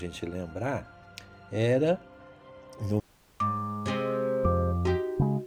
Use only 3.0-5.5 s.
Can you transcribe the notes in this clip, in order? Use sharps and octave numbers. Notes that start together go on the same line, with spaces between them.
G#2 D6
C3 G#3 C4
F2 D6
D#4 F#4 G4
C#3 G#3